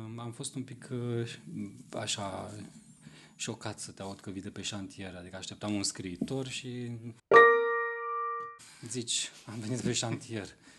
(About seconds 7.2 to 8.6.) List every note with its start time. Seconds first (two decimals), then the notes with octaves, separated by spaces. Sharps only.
7.31 A#4 D6 A#6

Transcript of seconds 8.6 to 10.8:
zici, am venit pe șantier.